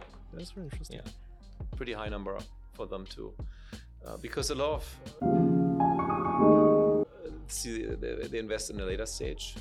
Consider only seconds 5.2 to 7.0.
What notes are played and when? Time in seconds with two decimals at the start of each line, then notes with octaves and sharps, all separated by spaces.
5.21 D#2 C#3 F3 F5
5.80 G#5
5.99 C#6
6.10 D#6
6.25 C#6
6.38 D#2 D#3 G#3 D#4